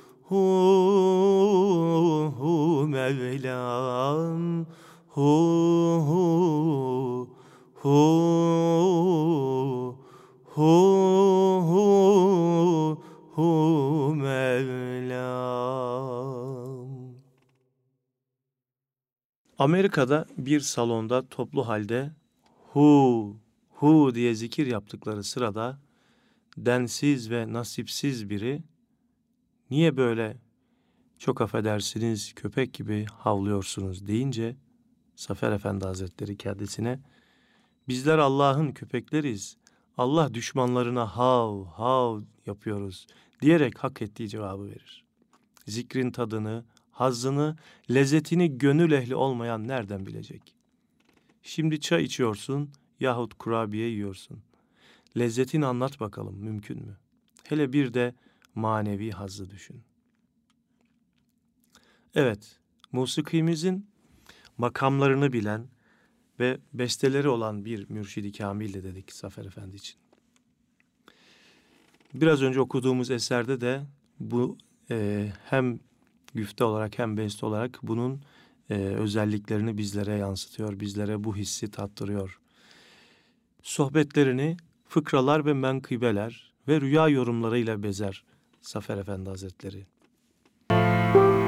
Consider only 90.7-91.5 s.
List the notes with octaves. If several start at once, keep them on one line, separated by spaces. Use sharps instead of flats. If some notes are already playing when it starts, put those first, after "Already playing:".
Already playing: A2 F3 A3
G4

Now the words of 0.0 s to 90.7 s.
hu hu Mevlam. Hu hu hu Amerika'da bir salonda toplu halde hu hu diye zikir yaptıkları sırada densiz ve nasipsiz biri niye böyle çok affedersiniz köpek gibi havlıyorsunuz deyince Zafer Efendi Hazretleri kendisine bizler Allah'ın köpekleriz. Allah düşmanlarına hav hav yapıyoruz diyerek hak ettiği cevabı verir. Zikrin tadını, hazzını, lezzetini gönül ehli olmayan nereden bilecek? Şimdi çay içiyorsun yahut kurabiye yiyorsun. Lezzetini anlat bakalım mümkün mü? Hele bir de manevi hazzı düşün. Evet, musikimizin makamlarını bilen ve besteleri olan bir mürşidi kamil de dedik Zafer Efendi için. Biraz önce okuduğumuz eserde de bu e, hem güfte olarak hem beste olarak bunun e, özelliklerini bizlere yansıtıyor, bizlere bu hissi tattırıyor. Sohbetlerini fıkralar ve menkıbeler ve rüya yorumlarıyla bezer Zafer Efendi Hazretleri.